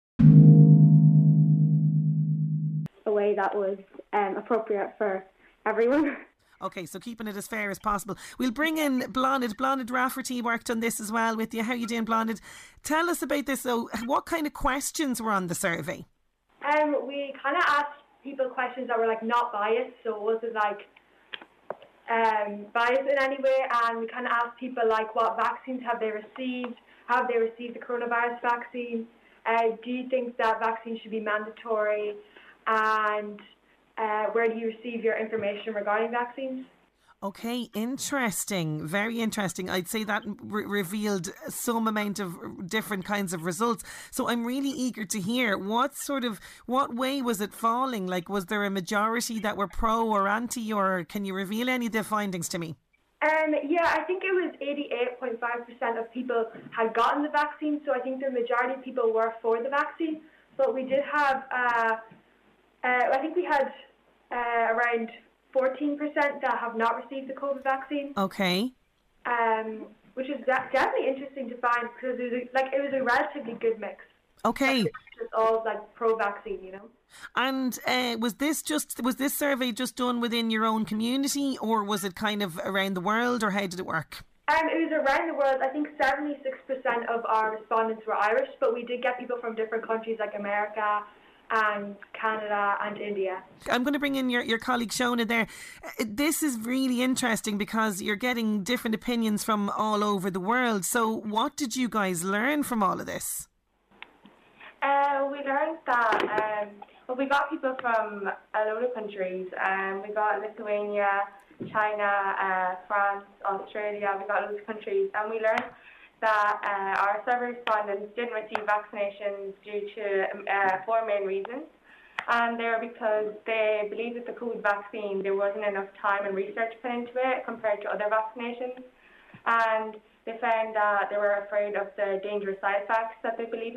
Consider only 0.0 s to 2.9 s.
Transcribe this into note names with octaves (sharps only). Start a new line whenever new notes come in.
D3 D#3 G#3 A#3 C4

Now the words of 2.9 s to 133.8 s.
a way that was um, appropriate for everyone. Okay, so keeping it as fair as possible. We'll bring in Blonid. Blonid Rafferty worked on this as well with you. How you doing, Blonid? Tell us about this. So, what kind of questions were on the survey? Um, we kind of asked people questions that were like not biased, so it wasn't like um, biased in any way. And we kind of asked people like, what vaccines have they received? Have they received the coronavirus vaccine? Uh, do you think that vaccines should be mandatory? And uh, where do you receive your information regarding vaccines? Okay, interesting. Very interesting. I'd say that re- revealed some amount of different kinds of results. So I'm really eager to hear what sort of, what way was it falling? Like, was there a majority that were pro or anti, or can you reveal any of the findings to me? Um, yeah, I think it was 88.5% of people had gotten the vaccine, so I think the majority of people were for the vaccine. But we did have, uh, uh, I think we had uh, around 14% that have not received the COVID vaccine, Okay. um, which is definitely interesting to find because it was a, like it was a relatively good mix. Okay. Just all like pro-vaccine, you know. And uh, was this just, was this survey just done within your own community, or was it kind of around the world, or how did it work? Um, it was around the world. I think 76% of our respondents were Irish, but we did get people from different countries like America and Canada and India. I'm going to bring in your, your colleague Shona there. Uh, This is really interesting because you're getting different opinions from all over the world. So, what did you guys learn from all of this? Uh, we learned that um, well, we got people from a load of countries. Um, we got Lithuania, China, uh, France, Australia. We got loads of countries, and we learned that uh, our survey respondents didn't receive vaccinations due to uh, four main reasons. And they were because they believed that the COVID vaccine, there wasn't enough time and research put into it compared to other vaccinations. And they found that they were afraid of the dangerous side effects that they believed